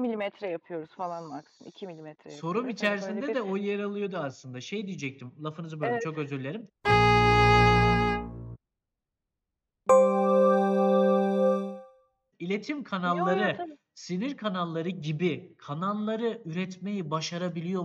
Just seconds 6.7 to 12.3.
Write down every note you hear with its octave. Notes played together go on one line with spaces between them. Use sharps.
A#1 G#4
G3 C5 G5 D6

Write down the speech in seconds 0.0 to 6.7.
milimetre yapıyoruz falan maksimum. 2 milimetre Sorum yapıyoruz. Hani içerisinde böyle de bir- o yer alıyordu aslında. Şey diyecektim. Lafınızı böldüm. Evet. Çok özür dilerim.